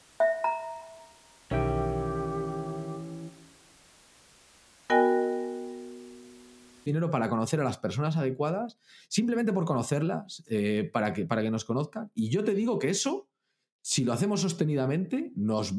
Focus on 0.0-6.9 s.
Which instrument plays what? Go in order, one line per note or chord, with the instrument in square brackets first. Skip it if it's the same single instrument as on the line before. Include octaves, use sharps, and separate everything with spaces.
[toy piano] E5
A#5
[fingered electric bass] B1 [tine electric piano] D#3 E5 G5 [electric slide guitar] E3 C#4 [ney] G4
[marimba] B3 F#4 A#4 D#5 G5 G#5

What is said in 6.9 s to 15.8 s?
dinero para conocer a las personas adecuadas, simplemente por conocerlas, eh, para, que, para que nos conozcan. Y yo te digo que eso, si lo hacemos sostenidamente, nos